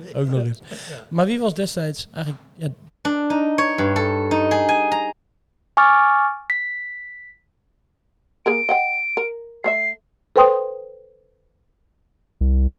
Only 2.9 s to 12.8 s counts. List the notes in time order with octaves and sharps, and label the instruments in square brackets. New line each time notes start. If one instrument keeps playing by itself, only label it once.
[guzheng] D4
D#4
C#5
G2
A4
D#4
G#4
G#5
A#5
[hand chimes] G#5 C#6 D6 F6 A6
B6
[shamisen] A#3 G#4 A#4 [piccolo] D7
[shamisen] D#5 F#5 G5
A#4
[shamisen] A3 C#5 E5 [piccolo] C7
[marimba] A4 B4 C5 G5 C6 D#6
[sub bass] C2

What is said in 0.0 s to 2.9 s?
ook nog eens. Maar wie was destijds eigenlijk ja,